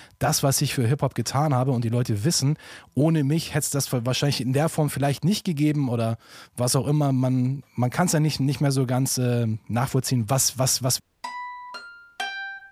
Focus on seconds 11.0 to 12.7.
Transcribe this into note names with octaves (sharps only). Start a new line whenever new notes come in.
B5
F6
G5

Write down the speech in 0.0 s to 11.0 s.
das, was ich für Hip-Hop getan habe und die Leute wissen, ohne mich hätte es das wahrscheinlich in der Form vielleicht nicht gegeben oder was auch immer. Man, man kann es ja nicht, nicht mehr so ganz äh, nachvollziehen, was, was, was